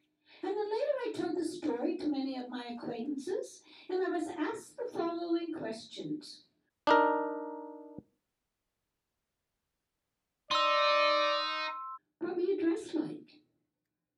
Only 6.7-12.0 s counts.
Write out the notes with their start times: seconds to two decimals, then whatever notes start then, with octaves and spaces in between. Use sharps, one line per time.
6.87 D4 D#4 A#4
10.51 D#4 D5 C6 E6